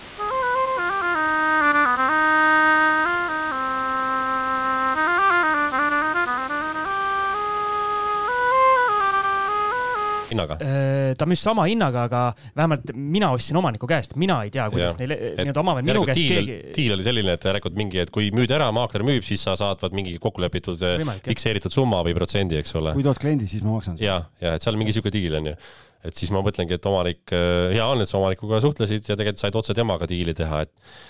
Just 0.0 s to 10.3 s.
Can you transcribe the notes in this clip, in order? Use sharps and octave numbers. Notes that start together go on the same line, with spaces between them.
G#4
C5
B4
C5
C5
F4
G4
F4
D#4
D4
D4
B3
C4
D#4
F4
D#4
C4
D#4
F4
G4
F4
D#4
D4
C4
D4
D4
D#4
F4
B3
C4
D4
D#4
D#4
G4
G#4
B4
C5
B4
G#4
G4
G4
G4
G#4
B4
G#4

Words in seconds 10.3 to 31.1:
hinnaga. Äh, ta müüs sama hinnaga, aga vähemalt mina ostsin omaniku käest, mina ei tea, kuidas neil nii-öelda omavahel minu käest diil, keegi. diil oli selline, et järelikult mingi, et kui müüd ära, maakler müüb, siis sa saad vaat mingi kokkulepitud äh, fikseeritud summa või protsendi, eks ole. kui tood kliendi, siis ma maksan. ja, ja et seal mingi sihuke diil on ju et siis ma mõtlengi, et omanik, äh, hea on, et sa omanikuga suhtlesid ja tegelikult said otse temaga diili teha, et